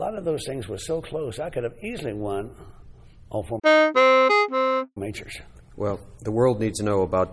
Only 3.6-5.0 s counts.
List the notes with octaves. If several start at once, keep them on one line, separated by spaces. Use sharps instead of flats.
D#4
C4
G#4
C4